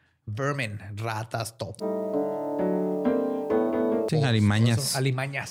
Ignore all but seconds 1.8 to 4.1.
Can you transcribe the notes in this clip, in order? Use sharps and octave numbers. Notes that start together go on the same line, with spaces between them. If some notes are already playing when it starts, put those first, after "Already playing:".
Already playing: A2 G3 A3 D#4
D3
F#3 G3
G3 A#3 C4
A2 A3 B3
A3 B3
A#3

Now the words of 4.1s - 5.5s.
Sí, alimañas. Alimañas.